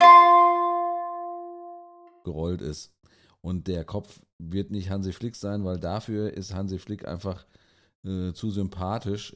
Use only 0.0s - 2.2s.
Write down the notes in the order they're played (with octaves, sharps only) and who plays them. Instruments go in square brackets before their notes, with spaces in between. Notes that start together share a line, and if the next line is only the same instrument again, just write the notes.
[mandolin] F4 C6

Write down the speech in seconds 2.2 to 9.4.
gerollt ist. Und der Kopf wird nicht Hansi Flick sein, weil dafür ist Hansi Flick einfach äh, zu sympathisch